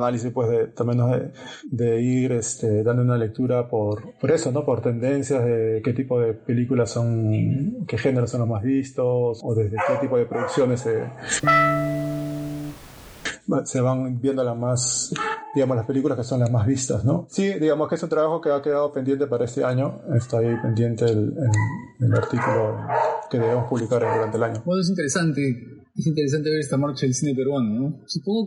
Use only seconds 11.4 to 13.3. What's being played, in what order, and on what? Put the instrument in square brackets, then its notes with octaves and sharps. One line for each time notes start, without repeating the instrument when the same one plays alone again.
[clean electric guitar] D3 E5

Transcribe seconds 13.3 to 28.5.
se van viendo las más, digamos, las películas que son las más vistas, ¿no? Sí, digamos que es un trabajo que ha quedado pendiente para este año, está ahí pendiente el, el, artículo que debemos publicar durante el año. Bueno, es interesante es interesante ver esta marcha del cine peruano, ¿no? Supongo